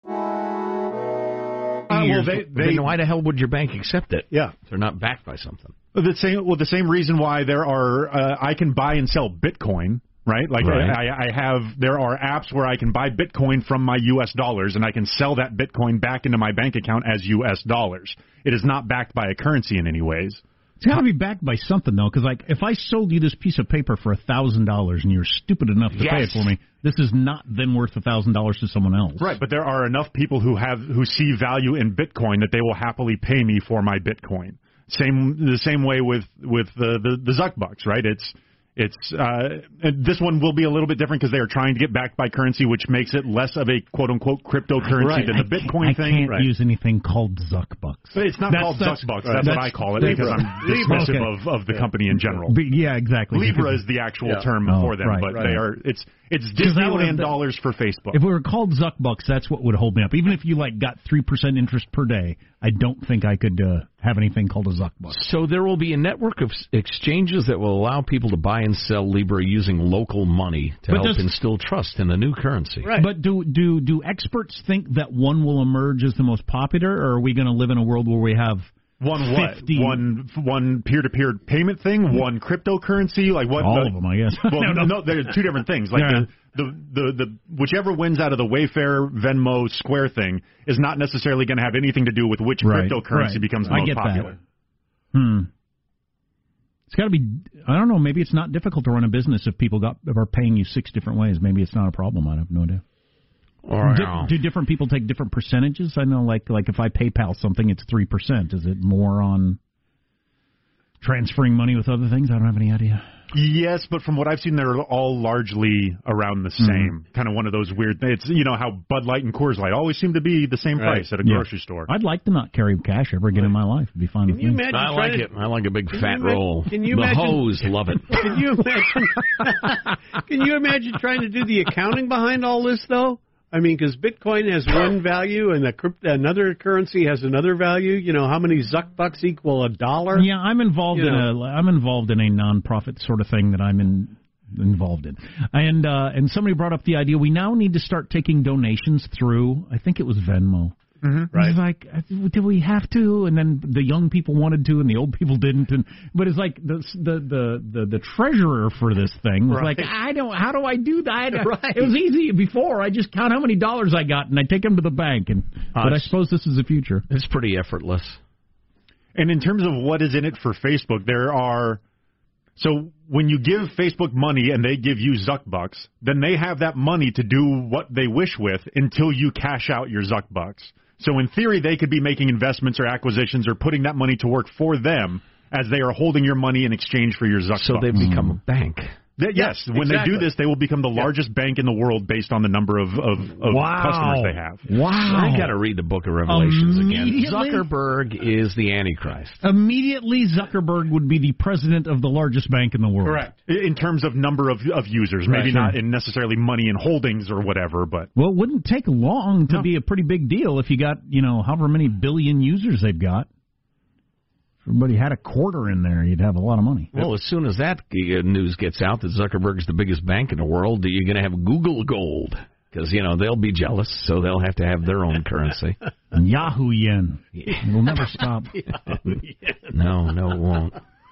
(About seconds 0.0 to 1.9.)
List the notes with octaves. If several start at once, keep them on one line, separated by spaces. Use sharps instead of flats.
G#3 A3 E4 F#4
B2 A3 D#4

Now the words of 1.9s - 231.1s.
Uh, well, they- they- then why the hell would your bank accept it? Yeah. They're not backed by something. The same, well, the same reason why there are, uh, I can buy and sell Bitcoin, right? Like Right. I, I have, there are apps where I can buy Bitcoin from my U.S. dollars and I can sell that Bitcoin back into my bank account as U.S. dollars. It is not backed by a currency in any ways. It's got to be backed by something though, because like if I sold you this piece of paper for a thousand dollars and you're stupid enough to pay it for me, this is not then worth a thousand dollars to someone else. Right, but there are enough people who have who see value in Bitcoin that they will happily pay me for my Bitcoin. Same the same way with with the the, the Zuck bucks, right? It's it's uh, this one will be a little bit different because they are trying to get backed by currency, which makes it less of a quote unquote cryptocurrency than the I can't- Bitcoin I thing. can't use anything called Zuck bucks. But it's not That's- called that's- Zuck bucks. right. That's, what I call it Libra. because I'm Libra. dismissive Okay. of, of the company in general. But, yeah, exactly. Libra because- is the actual Yeah. term Oh, for them, right, but right. they are it's it's 'Cause that would've- Disneyland dollars for Facebook. If we were called Zuck bucks, that's what would hold me up. Even if you like got three percent interest per day, I don't think I could uh, have anything called a Zuck buck. So there will be a network of s- exchanges that will allow people to buy and sell Libra using local money to But help does- instill trust in the new currency. But do do do experts think that one will emerge as the most popular, or are we going to live in a world where we have One what? 50 One one peer to peer payment thing. One cryptocurrency. Like what? All the- of them, I guess. Well, No, no, no. they're two different things. Like Yeah. the, the the the whichever wins out of the Wayfair, Venmo, Square thing is not necessarily going to have anything to do with which Right, cryptocurrency right. becomes the I most get that. popular. Hmm. It's got to be. I don't know. Maybe it's not difficult to run a business if people got if are paying you six different ways. Maybe it's not a problem. I have no idea. Or, do, do different people take different percentages? I know, like like if I PayPal something, it's three percent. Is it more on transferring money with other things? I don't have any idea. Yes, but from what I've seen, they're all largely around the mm-hmm. same. Kind of one of those weird. It's you know how Bud Light and Coors Light always seem to be the same Right. price at a Yeah. grocery store. I'd like to not carry cash ever again in my life. It'd be fine with you me. I like to- it. I like a big Can fat you ima- roll. can you the imagine- hoes love it. Can you imagine? can you imagine trying to do the accounting behind all this, though? I mean, because Bitcoin has one value and the crypt- another currency has another value. You know, how many Zuck bucks equal a dollar? Yeah, I'm involved You in a I'm involved in a nonprofit sort of thing that I'm in involved in. And uh and somebody brought up the idea we now need to start taking donations through I think it was Venmo. Mm-hmm. It's like, uh, did we have to? And then the young people wanted to, and the old people didn't. And but it's like the the the the, the treasurer for this thing was Right. like, I don't. How do I do that? I had to- Right. It was easy before. I just count how many dollars I got, and I take them to the bank. And Uh, but I suppose this is the future. It's pretty effortless. And in terms of what is in it for Facebook, there are. So when you give Facebook money and they give you Zuck bucks, then they have that money to do what they wish with until you cash out your Zuck bucks. So in theory, they could be making investments or acquisitions or putting that money to work for them as they are holding your money in exchange for your Zuck So they've become a bank. Th- yes, when they do this, they will become the largest bank in the world based on the number of, of, of Wow. customers they have. Wow! I got to read the Book of Revelations again. Zuckerberg is the Antichrist. Immediately, Zuckerberg would be the president of the largest bank in the world. Correct. In terms of number of, of users, maybe Right. not in necessarily money and holdings or whatever, but Well, it wouldn't take long to be a pretty big deal if you got, you know, however many billion users they've got. If everybody had a quarter in there, you'd have a lot of money. Well, as soon as that uh, news gets out that Zuckerberg's the biggest bank in the world, you're going to have Google Gold because you know they'll be jealous, so they'll have to have their own currency. And Yahoo yen. It'll never stop. No, no, it won't.